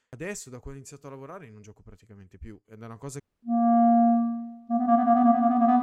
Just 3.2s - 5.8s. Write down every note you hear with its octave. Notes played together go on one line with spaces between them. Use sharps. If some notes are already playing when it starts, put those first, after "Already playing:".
A#3
A#3
B3
A#3
B3
A#3
B3
A#3
B3
A#3
B3
A#3
B3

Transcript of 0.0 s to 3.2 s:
Adesso, da quando ho iniziato a lavorare, non gioco praticamente più, ed è una cosa